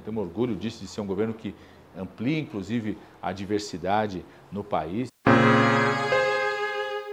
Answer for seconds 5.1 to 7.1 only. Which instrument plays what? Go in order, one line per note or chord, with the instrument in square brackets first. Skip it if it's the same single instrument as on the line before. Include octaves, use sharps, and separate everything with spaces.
[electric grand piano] A#2 C#3 C4 [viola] G#4
[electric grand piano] C5